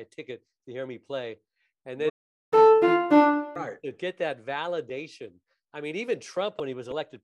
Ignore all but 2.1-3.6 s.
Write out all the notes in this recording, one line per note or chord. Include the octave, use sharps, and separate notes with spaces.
A4
F4
D4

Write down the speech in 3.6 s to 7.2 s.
right. to get that validation. I mean even trump when he was elected